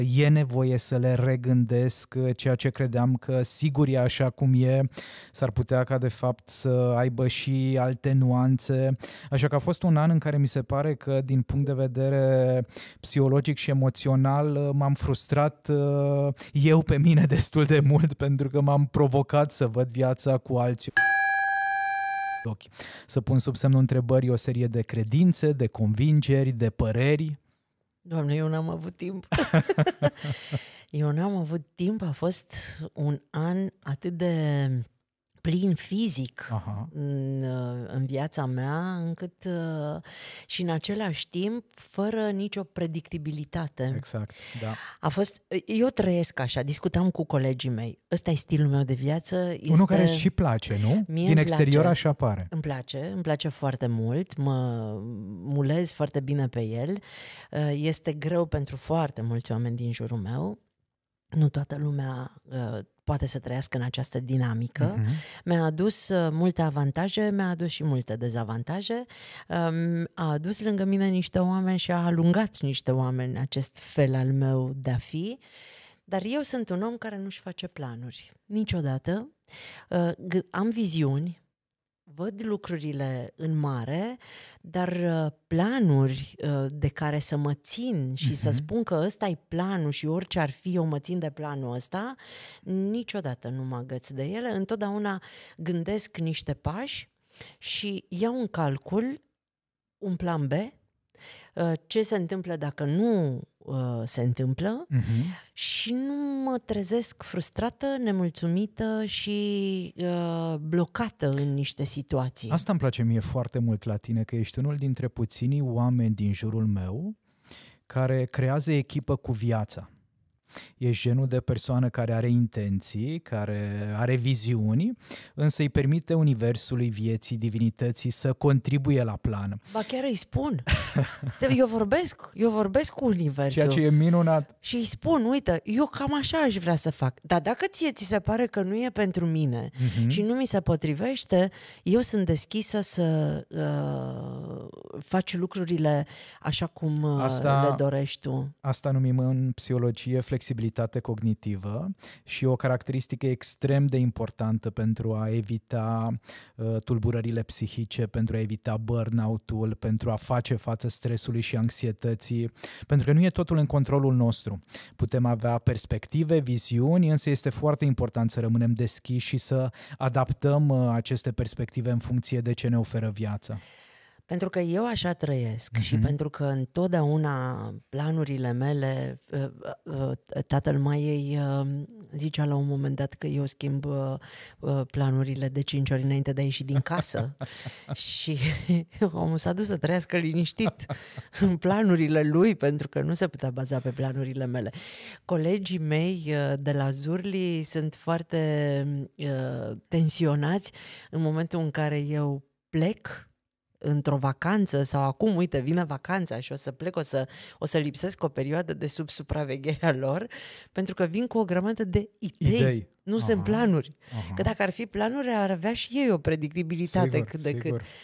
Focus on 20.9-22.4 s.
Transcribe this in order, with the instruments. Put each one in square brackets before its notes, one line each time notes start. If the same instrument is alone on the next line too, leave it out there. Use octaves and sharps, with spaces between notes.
[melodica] G5 [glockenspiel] G#6